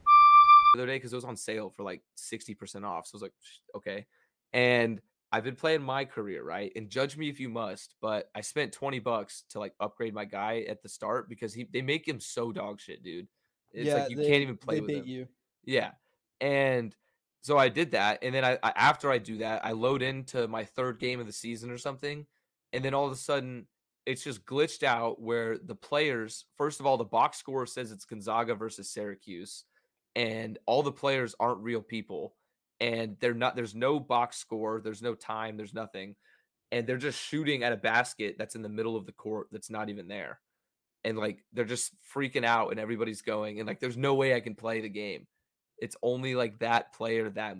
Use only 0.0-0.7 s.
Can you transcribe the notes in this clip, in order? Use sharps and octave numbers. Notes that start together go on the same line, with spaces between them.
D6